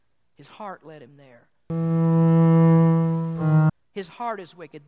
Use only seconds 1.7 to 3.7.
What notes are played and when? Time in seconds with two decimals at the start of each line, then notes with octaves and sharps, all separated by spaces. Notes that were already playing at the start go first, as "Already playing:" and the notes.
Already playing: E3
3.39 D#3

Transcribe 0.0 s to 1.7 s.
his heart led him there.